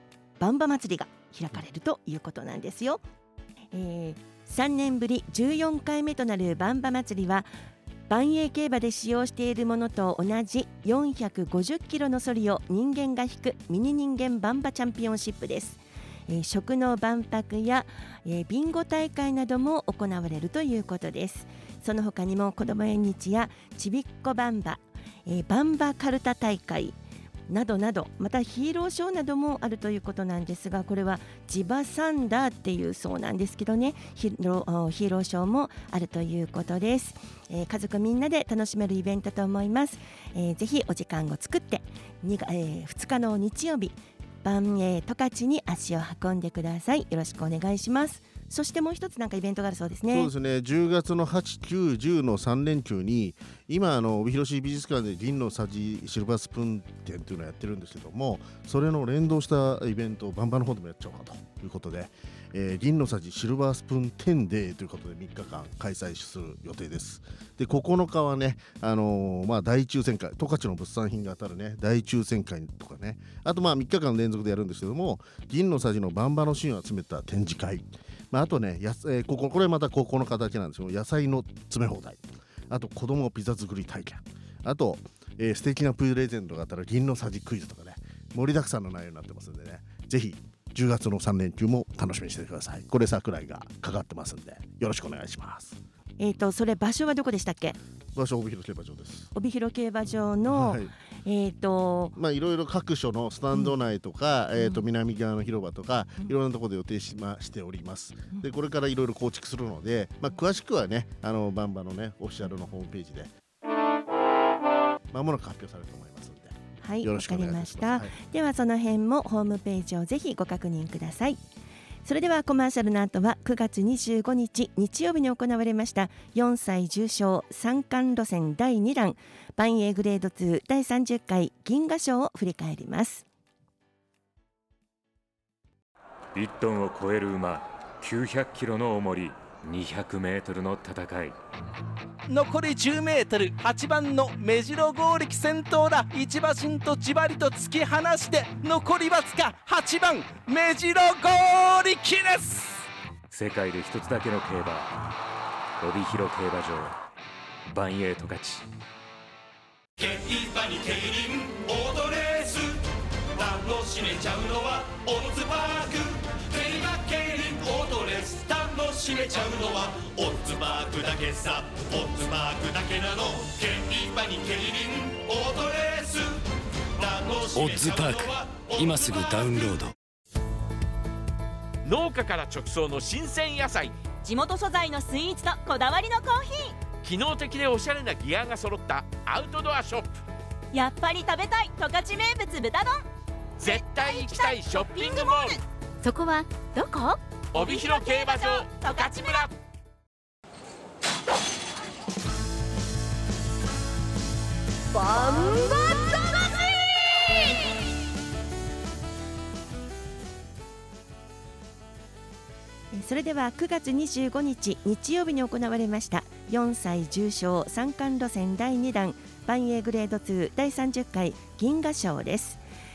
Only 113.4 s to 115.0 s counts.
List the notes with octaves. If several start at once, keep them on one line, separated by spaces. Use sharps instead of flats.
A3 D4 D#4
G#2 C3 C4 E4 G#4 A#4
C3 D4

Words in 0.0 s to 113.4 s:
バンバ祭りが開かれるということなんですよ。えー3年ぶり14回目となるバンバ祭りは 万栄競馬で使用しているものと同じ450キロのソリを人間が引くミニ人間バンバチャンピオンシップです。えー、食の万博や、えー、ビンゴ大会なども行われるということです。その他にも子ども縁日やちびっこバンバ、えー、バンバカルタ大会、などなどまたヒーローショーなどもあるということなんですがこれはジバサンダーっていうそうなんですけどね。ヒーローヒーローショーもあるということです、えー、家族みんなで楽しめるイベントと思います、えー、ぜひお時間を作って 2,、えー、2日の日曜日 万栄十勝に足を運んでください。よろしくお願いします。そしてもう一つなんかイベントがあるそうですね。そうですね。10月の8、9、10の3連休に 今あの帯広市美術館で銀のさじシルバースプーン展というのをやってるんですけども、それの連動したイベントをバンバンの方でもやっちゃおうかということで、えー、銀のさじシルバースプーン10デーということで3日間開催する予定です。で9日はね、あのー、まあ大抽選会、十勝の物産品が当たるね大抽選会とかね、あとまあ3日間連続でやるんですけども、銀のさじのバンバのシーンを集めた展示会。まあ、あとねや、えー、こここれまた高校の形なんですけど野菜の詰め放題あと子供ピザ作り体験。あと、えー、素敵なプレゼントがあったら銀のさじクイズとかね。盛りだくさんの内容になってますんでね。ぜひ 10月の3連休も楽しみにしてください。これ桜井がかかってますんでよろしくお願いします。えっ、ー、とそれ場所はどこでしたっけ？場所帯広競馬場です。帯広競馬場の、はい、えっ、ー、とまあいろいろ各所のスタンド内とか、うん、えっ、と南側の広場とか、うん、いろんなところで予定しましております、うん、でこれからいろいろ構築するので、まあ詳しくはねあのバンバのねオフィシャルのホームページで